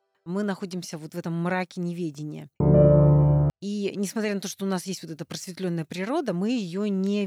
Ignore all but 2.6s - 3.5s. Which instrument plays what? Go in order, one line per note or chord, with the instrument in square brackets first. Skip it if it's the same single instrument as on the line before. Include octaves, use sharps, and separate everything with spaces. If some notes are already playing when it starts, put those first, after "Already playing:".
Already playing: [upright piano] D2 D3 F3
D5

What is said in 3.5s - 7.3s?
И несмотря на то, что у нас есть вот эта просветленная природа, мы ее не